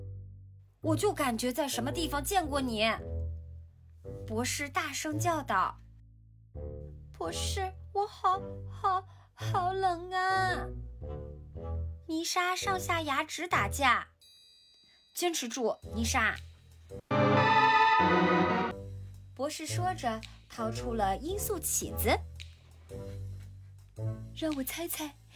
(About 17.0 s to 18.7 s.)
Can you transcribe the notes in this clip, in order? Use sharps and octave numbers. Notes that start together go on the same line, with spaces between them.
G#2 C3 D4
A4 A5 B5 D#6
F2 F#3 D#4 B4
F#3 A#3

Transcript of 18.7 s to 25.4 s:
博士说着，掏出了罂粟起子。让我猜猜，